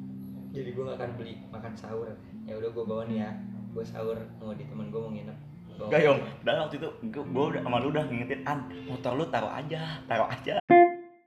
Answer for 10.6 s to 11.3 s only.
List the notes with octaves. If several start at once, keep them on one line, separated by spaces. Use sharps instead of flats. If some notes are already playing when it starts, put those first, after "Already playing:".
F4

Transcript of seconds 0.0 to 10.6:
Jadi gue nggak akan beli makan sahur ya udah gue bawa nih ya. Gue sahur mau di temen gue mau nginep. Bawa Gak yong, aja. dan waktu itu. Gue udah sama lu udah ngingetin an motor lu taruh aja, taruh aja.